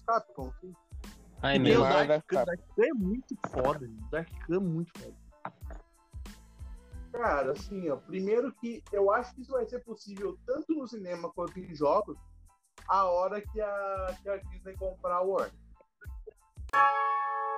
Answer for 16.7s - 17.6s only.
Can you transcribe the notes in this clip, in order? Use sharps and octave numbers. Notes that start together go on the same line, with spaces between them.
A4 C#5 G#5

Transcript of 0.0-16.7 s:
Capcom. sim. Ah, é E Meu. Marvel Dark. Dark Khan é muito foda, gente. Dark Khan é muito foda. Cara, assim, ó. Primeiro que eu acho que isso vai ser possível tanto no cinema quanto em jogos a hora que a, que a Disney comprar o Warner.